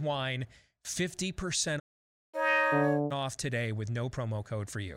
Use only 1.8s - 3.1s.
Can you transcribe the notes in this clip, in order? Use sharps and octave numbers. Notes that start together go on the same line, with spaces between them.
D#4 C#5
D3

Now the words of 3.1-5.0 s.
off today with no promo code for you,